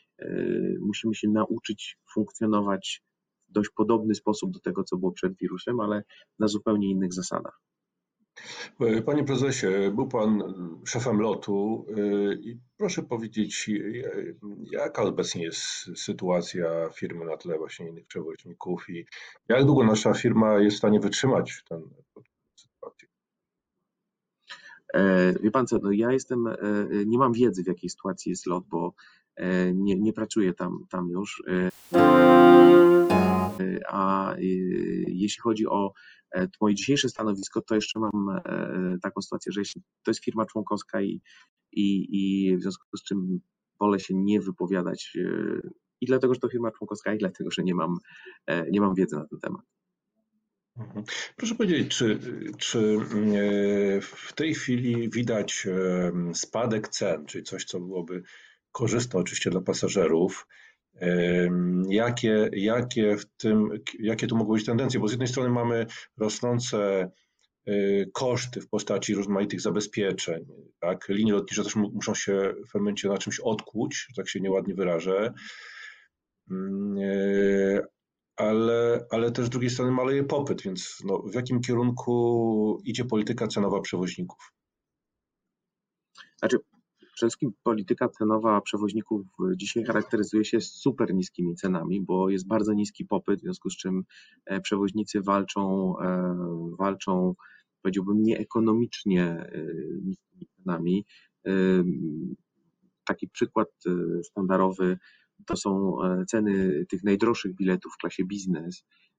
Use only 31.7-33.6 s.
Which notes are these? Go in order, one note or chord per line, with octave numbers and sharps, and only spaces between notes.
G2 D3 F3 C4 F4
F#2 F#3 G#3 G#5